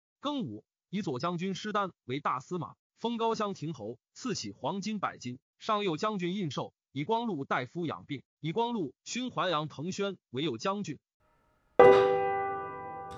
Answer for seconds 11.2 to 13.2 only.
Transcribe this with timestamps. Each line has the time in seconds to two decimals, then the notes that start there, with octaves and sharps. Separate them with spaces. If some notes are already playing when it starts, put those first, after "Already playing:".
11.79 G4 B4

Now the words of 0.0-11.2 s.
庚午。以左将军施丹为大司马，封高乡亭侯，赐起黄金百斤。上右将军印绶，以光禄大夫养病。以光禄勋淮阳彭宣为右将军。